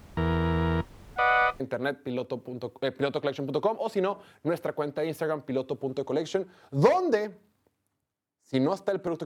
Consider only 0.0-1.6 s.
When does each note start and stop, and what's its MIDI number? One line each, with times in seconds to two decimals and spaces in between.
0.17 0.80 40
0.17 0.80 70
1.18 1.50 71
1.18 1.50 74
1.18 1.50 75
1.18 1.47 78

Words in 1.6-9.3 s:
internet piloto eh, pilotocollection.com o si no, nuestra cuenta de Instagram piloto.collection, donde si no está el producto